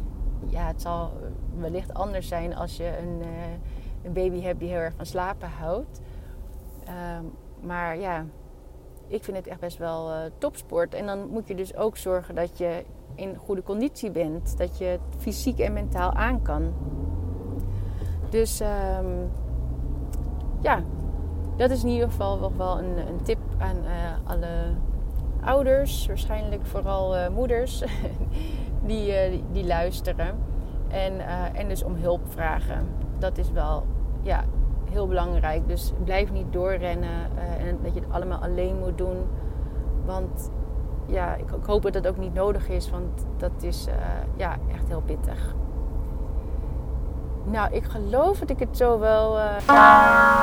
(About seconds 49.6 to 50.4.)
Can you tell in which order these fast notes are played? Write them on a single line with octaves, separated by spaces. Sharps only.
C#4 A#3 G#3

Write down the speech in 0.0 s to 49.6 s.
ja, het zal wellicht anders zijn als je een, uh, een baby hebt die heel erg van slapen houdt. Ehm, maar ja, ik vind het echt best wel uh, topsport. En dan moet je dus ook zorgen dat je in goede conditie bent. Dat je het fysiek en mentaal aan kan. Dus um, ja, dat is in ieder geval nog wel een, een tip aan uh, alle ouders. Waarschijnlijk vooral uh, moeders die, die luisteren. En, en dus om hulp vragen. Dat is wel ja, heel belangrijk. Dus blijf niet doorrennen en dat je het allemaal alleen moet doen. Want ja, ik, ik, hoop dat dat ook niet nodig is, want dat is ja, echt heel pittig. Nou, ik geloof dat ik het zo wel uh,